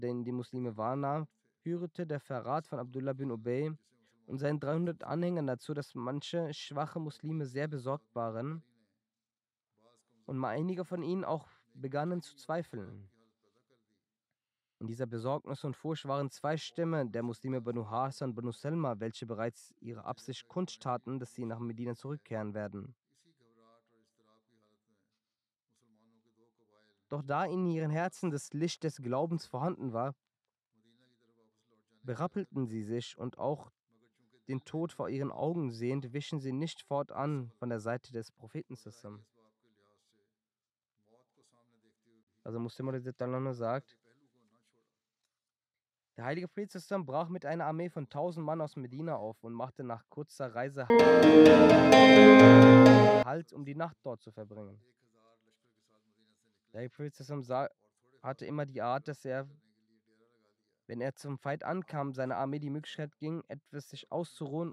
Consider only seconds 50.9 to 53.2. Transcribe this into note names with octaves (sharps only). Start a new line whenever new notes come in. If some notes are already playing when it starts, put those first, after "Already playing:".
Already playing: A#3
F2
D#3
F2
C3
G#3 C4
G#3
A#2
A#2
G#3